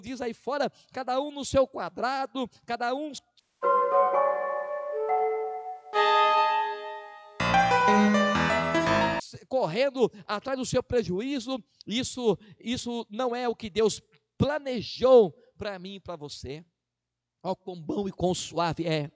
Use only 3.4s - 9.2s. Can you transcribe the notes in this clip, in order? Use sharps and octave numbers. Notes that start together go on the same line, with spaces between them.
F#4 B4 C#5 C6
A4 C#5 F#5
F#4 D5 G#5 C#6
A4
F#5
G#4 D#5 A5
A#1
G5
B4
G#3
D5
E2
E5
E4
G#1
A#5